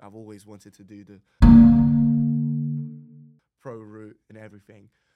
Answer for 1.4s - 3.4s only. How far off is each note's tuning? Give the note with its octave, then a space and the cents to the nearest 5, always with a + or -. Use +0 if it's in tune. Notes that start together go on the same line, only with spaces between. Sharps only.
D3 +0 A#3 +0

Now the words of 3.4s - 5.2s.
pro route and everything.